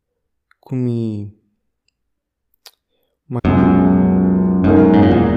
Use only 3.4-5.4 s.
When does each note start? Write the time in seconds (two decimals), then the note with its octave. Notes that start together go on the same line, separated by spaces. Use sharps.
3.45 C#2 F#2 B2 G#3
4.64 F#2 B2 G#3 D#4 A#4
4.94 G#2
5.02 A#2
5.11 E2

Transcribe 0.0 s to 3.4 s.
comi uma